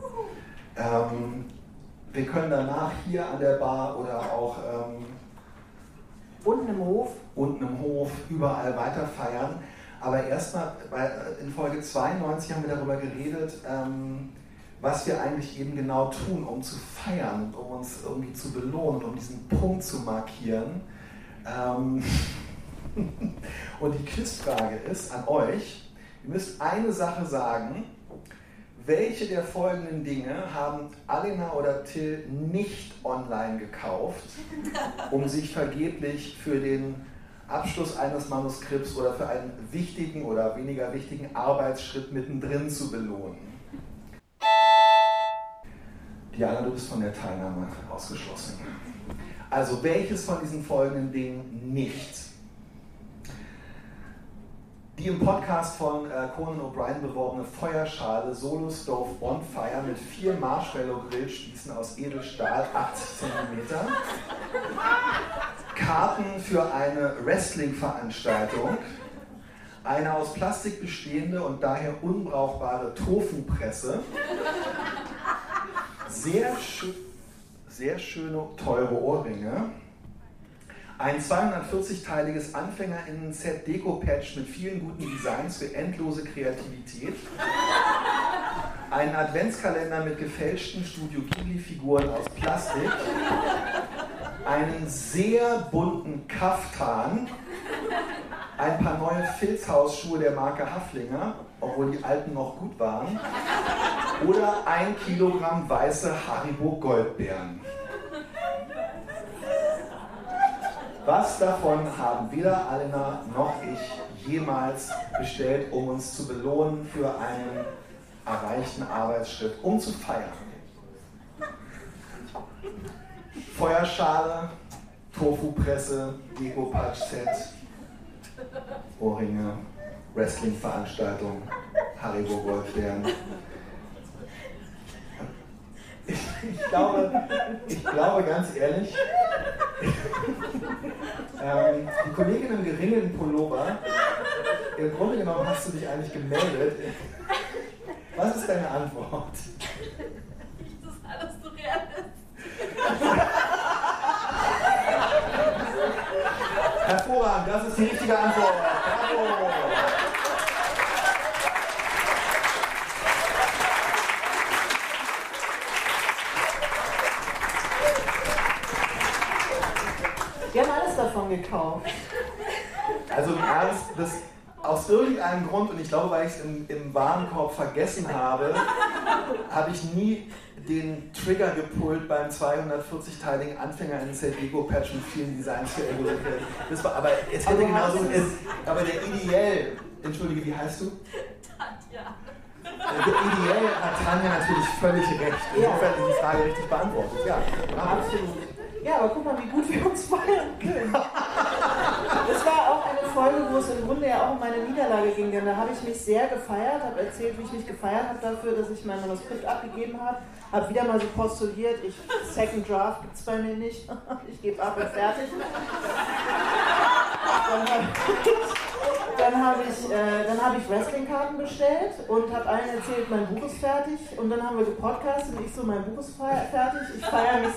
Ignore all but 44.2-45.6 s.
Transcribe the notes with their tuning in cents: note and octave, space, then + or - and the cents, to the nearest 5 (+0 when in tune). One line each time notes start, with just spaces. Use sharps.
E5 +0 A5 +0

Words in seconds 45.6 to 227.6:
Diana, du bist von der Teilnahme ausgeschlossen. Also welches von diesen folgenden Dingen nicht? Die im Podcast von äh, Conan O'Brien beworbene Feuerschale Solo Stove Bonfire mit vier Marshmallow Grillspießen aus Edelstahl, 80 cm. Karten für eine Wrestling-Veranstaltung. Eine aus Plastik bestehende und daher unbrauchbare Tofupresse sehr, sehr schöne, teure Ohrringe, Ein 240-teiliges AnfängerInnen-Set Deko-Patch mit vielen guten Designs für endlose Kreativität. Ein Adventskalender mit gefälschten Studio Ghibli-Figuren aus Plastik. Einen sehr bunten Kaftan. Ein paar neue Filzhausschuhe der Marke Haflinger, obwohl die alten noch gut waren. Oder ein Kilogramm weiße Haribo Goldbeeren. Was davon haben weder Alena noch ich jemals bestellt, um uns zu belohnen für einen erreichten Arbeitsschritt, um zu feiern? Feuerschale, Tofu-Presse, Deko-Patch-Set, Ohrringe, Wrestling-Veranstaltung, Haribo Goldbeeren. Ich, ich, glaube, ich glaube ganz ehrlich, ähm, die Kollegin im geringen Pullover, im Grunde genommen hast du dich eigentlich gemeldet. Was ist deine Antwort? Das ist alles so realistisch. Hervorragend, das ist die richtige Antwort. Bravo! Wir haben alles davon gekauft. Also im Ernst, das aus irgendeinem Grund, und ich glaube, weil ich es im, im Warenkorb vergessen habe, habe ich nie den Trigger gepult beim 240-teiligen Anfänger in Lego Patch mit vielen Designs für Ego. Das war, aber es hätte genauso, es, aber der ideell, entschuldige, wie heißt du? Tatja. Der ideell hat Tanja natürlich völlig recht. Insofern ist die Frage richtig beantwortet. Ja, absolut. Ja, aber guck mal, wie gut wir uns feiern können. Das war auch eine Folge, wo es im Grunde ja auch um meine Niederlage ging. Denn da habe ich mich sehr gefeiert, habe erzählt, wie ich mich gefeiert habe dafür, dass ich mein Manuskript abgegeben habe. Habe wieder mal so postuliert, ich, Second Draft gibt es bei mir nicht. Ich gebe ab und fertig. Dann habe ich, dann hab ich, äh, hab ich Wrestling-Karten bestellt und habe allen erzählt, mein Buch ist fertig. Und dann haben wir gepodcastet und ich so, mein Buch ist fertig, ich feiere mich